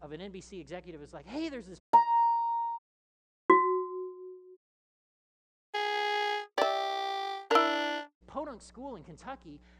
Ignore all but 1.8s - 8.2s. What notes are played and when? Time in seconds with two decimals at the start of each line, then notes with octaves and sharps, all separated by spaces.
1.93 A#5
3.50 F#4
5.74 G#4
6.58 G4 D5 E5
7.51 D4 E4 A#4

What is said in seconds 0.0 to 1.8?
of an NBC executive was like, hey, there's this